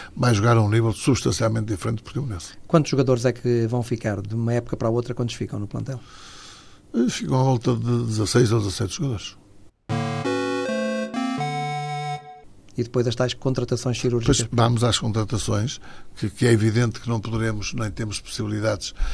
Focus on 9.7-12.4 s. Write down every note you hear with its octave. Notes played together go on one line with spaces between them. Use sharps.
A2 D3 A#3
C#4 F#4 B4
A3 C5
A#3 C4
D3 F#5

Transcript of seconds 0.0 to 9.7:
vai jogar a um nível substancialmente diferente do Portimonense. Quantos jogadores é que vão ficar de uma época para a outra? Quantos ficam no plantel? Eh, ficam à volta de 16 ou 17 jogadores.